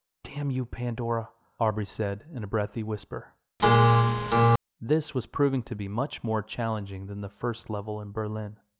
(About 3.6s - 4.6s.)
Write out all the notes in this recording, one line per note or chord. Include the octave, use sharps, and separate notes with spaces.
A#2 G#3
A#2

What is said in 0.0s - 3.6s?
Damn you, Pandora, Aubrey said in a breathy whisper.